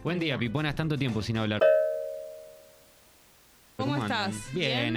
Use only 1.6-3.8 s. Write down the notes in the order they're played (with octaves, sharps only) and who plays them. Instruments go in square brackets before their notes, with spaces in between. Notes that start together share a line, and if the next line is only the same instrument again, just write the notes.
[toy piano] A#4 C#5 D#5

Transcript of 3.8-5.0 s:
¿Cómo andan? estás? Bien, ¿Bien?